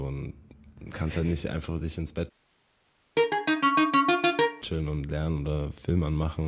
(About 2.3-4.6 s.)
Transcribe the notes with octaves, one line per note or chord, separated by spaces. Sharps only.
A#4
G#4
D#4
C#4
D#4
C#4
F4
F4
A#4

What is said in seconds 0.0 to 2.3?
und kannst halt nicht einfach dich ins Bett